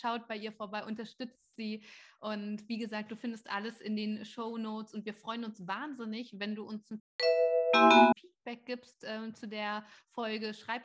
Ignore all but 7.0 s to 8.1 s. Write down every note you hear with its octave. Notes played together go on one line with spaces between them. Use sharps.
B4 E5
A#3 E4 G4 E5 G#5 C6
A#3 B3 F#4 E5 G#5 A#5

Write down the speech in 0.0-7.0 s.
schaut bei ihr vorbei, unterstützt sie. Und wie gesagt, du findest alles in den Show Notes und wir freuen uns wahnsinnig, wenn du uns ein